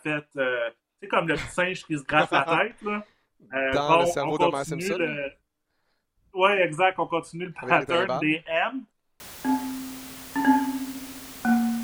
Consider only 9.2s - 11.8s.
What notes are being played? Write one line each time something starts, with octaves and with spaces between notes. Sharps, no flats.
C4
C#4
C4
A#3